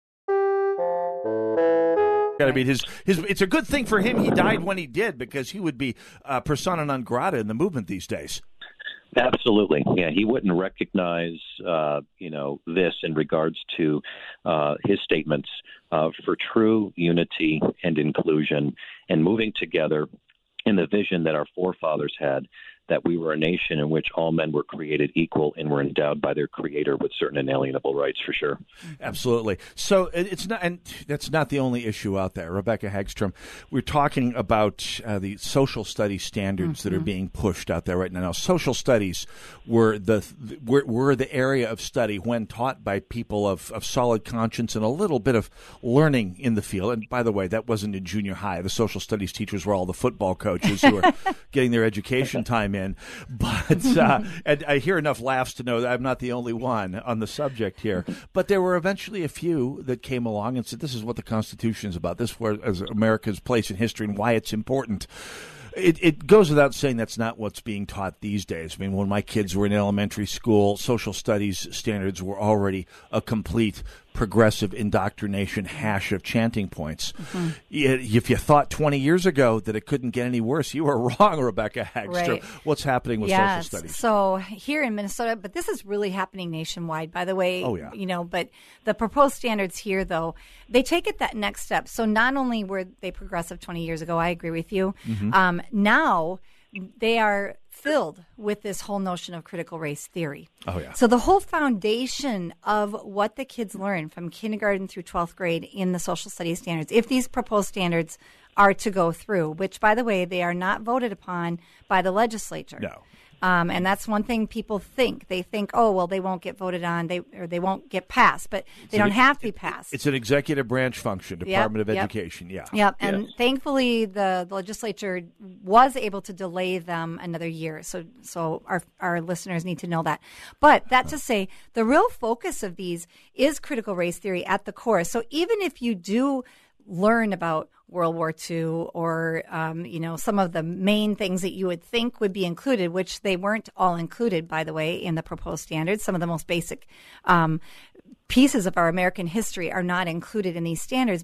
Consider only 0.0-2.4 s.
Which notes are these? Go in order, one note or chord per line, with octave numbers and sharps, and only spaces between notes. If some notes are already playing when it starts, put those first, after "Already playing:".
G4
F3
A2
E3
G#4